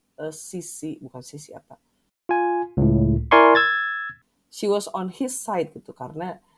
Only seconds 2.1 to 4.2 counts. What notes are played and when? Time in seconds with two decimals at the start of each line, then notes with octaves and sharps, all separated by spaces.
2.29 F4 G#5
2.77 C#2 A2
3.31 E4 A#4 D5 G#5 C6 C#6
3.55 E6 G#6 A6